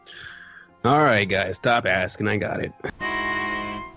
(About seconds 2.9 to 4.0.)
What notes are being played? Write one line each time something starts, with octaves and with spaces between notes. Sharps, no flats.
G#2 E4 F#4 D#5 C6 A#6